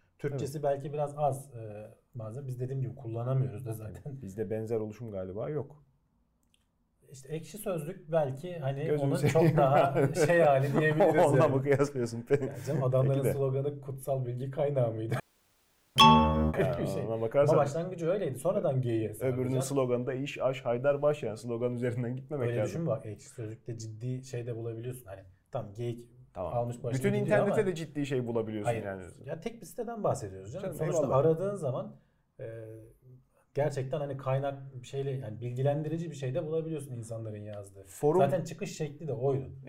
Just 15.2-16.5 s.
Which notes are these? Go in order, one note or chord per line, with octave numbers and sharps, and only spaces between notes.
D#2 A5 C#6 G7